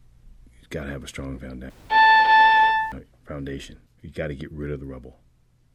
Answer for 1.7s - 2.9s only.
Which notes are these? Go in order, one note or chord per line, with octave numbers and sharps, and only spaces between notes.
A5
A5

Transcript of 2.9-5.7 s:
foundation. You've got to get rid of the rubble,